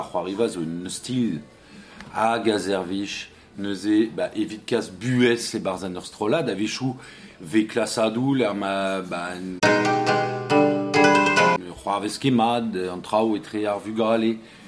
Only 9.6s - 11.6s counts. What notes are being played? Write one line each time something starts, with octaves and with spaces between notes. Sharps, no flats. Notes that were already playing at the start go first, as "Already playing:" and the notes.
B2 G#3 D#4
G4
B2 G#3 G4
D3 G3
D3 G3 G#4
B4
C5
C5
C3 F3 G#3 B4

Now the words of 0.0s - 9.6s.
Ar c'hoariva zo un stil hag a zervich neuze ba, evit kas buez e barzan ur strolad, a vechou ve klasadou ar ma ba,